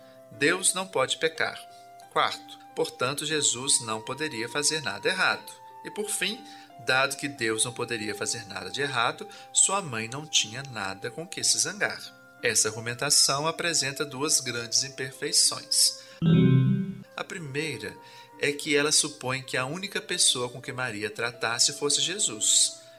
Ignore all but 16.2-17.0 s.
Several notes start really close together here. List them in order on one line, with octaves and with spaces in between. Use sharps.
E3 G3 F#3 C3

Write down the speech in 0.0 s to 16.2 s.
Deus não pode pecar. Quarto, portanto, Jesus não poderia fazer nada errado. E por fim, dado que Deus não poderia fazer nada de errado, sua mãe não tinha nada com que se zangar. Essa argumentação apresenta duas grandes imperfeições.